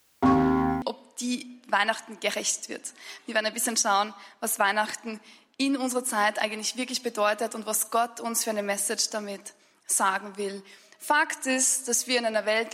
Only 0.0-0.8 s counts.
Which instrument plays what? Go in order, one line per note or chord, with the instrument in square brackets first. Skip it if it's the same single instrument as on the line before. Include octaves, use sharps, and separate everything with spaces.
[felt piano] D#2 [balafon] C4 C#6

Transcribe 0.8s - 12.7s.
ob die Weihnachten gerecht wird. Wir werden ein bisschen schauen, was Weihnachten in unserer Zeit eigentlich wirklich bedeutet und was Gott uns für eine Message damit sagen will. Fakt ist, dass wir in einer Welt